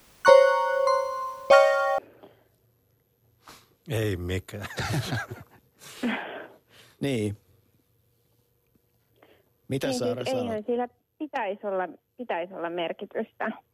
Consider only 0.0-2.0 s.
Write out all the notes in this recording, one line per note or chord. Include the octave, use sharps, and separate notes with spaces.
C5 C#5 A#5 C#6 F#6
C6
C#5 D#5 G5 C#6 F6 A#6